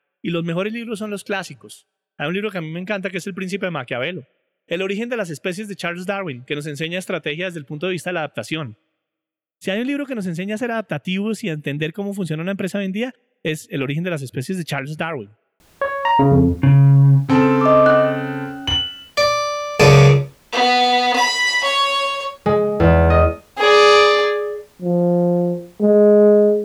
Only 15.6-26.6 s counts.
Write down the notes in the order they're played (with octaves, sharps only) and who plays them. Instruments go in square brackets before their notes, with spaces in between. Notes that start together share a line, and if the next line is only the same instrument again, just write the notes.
[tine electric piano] C#5
A#5
C#3
F2
[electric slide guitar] C#3
[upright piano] C#3 C4 A4
[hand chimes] D#5 D6
C#4 F#6
[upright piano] F#7
[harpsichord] D5
C#2 F#2 C#3 D5 A5 D#6
[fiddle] B3
B5
C#5
[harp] G#3
E2
D#5
[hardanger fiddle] G#4 D5
[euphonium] F3
G#3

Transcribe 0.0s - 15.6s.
y los mejores libros son los clásicos. Hay un libro que a mí me encanta que es El Príncipe de Maquiavelo. El origen de las especies de Charles Darwin, que nos enseña estrategias desde el punto de vista de la adaptación. Si hay un libro que nos enseña a ser adaptativos y a entender cómo funciona una empresa hoy en día, es El origen de las especies de Charles Darwin.